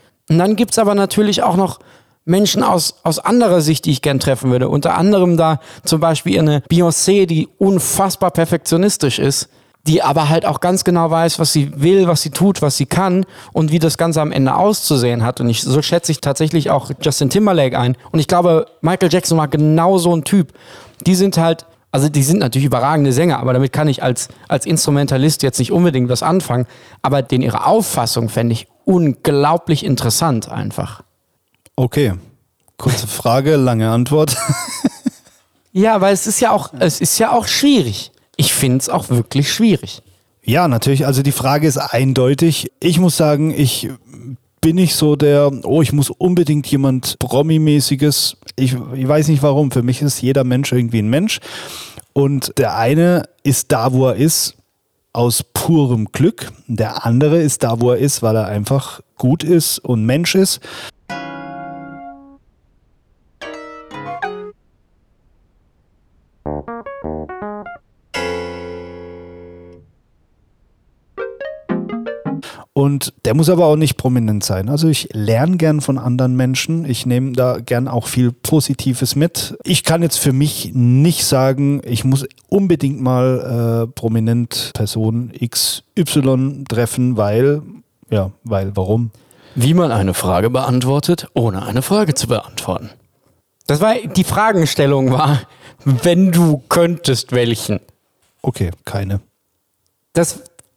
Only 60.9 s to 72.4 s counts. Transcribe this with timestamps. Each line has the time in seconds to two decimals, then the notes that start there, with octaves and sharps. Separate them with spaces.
61.10 F#2 D#3 E3 C#4 B4 F5
63.41 D#4 E4 G4 A#4 C#5 D5 G6 C#7
63.54 E5
63.91 G#2 C#3 C4 B4
64.06 F5 C6 C#6
64.22 F#3 G#4 F#5 G5 D#6 F#6
66.46 D2
66.68 A#3
66.86 C#5
67.04 D#2
67.29 F#4
67.42 G#3
67.66 F5
68.14 F2 C#4 A4 B4 C#5 F5
71.18 G4 A#4 C5
71.41 C#5 D#5
71.69 F3 G#3 A#3 C4 F4 G4
71.89 A#3 G#4
72.06 A#4 C5 D5
72.26 D#3 E3 G#3 C4 C#4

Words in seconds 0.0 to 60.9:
Und dann gibt's aber natürlich auch noch Menschen aus, aus anderer Sicht, die ich gern treffen würde. Unter anderem da zum Beispiel eine Beyoncé, die unfassbar perfektionistisch ist, die aber halt auch ganz genau weiß, was sie will, was sie tut, was sie kann und wie das Ganze am Ende auszusehen hat. Und ich, so schätze ich tatsächlich auch Justin Timberlake ein. Und ich glaube, Michael Jackson war genau so ein Typ. Die sind halt, also die sind natürlich überragende Sänger, aber damit kann ich als, als Instrumentalist jetzt nicht unbedingt was anfangen. Aber den ihre Auffassung fände ich unglaublich interessant einfach. Okay, kurze Frage, lange Antwort. Ja, weil es ist ja auch, es ist ja auch schwierig. Ich finde es auch wirklich schwierig. Ja, natürlich. Also die Frage ist eindeutig. Ich muss sagen, ich bin ich so der, oh, ich muss unbedingt jemand Promi-mäßiges. Ich, ich weiß nicht warum. Für mich ist jeder Mensch irgendwie ein Mensch. Und der eine ist da, wo er ist, aus purem Glück. Der andere ist da, wo er ist, weil er einfach gut ist und Mensch ist.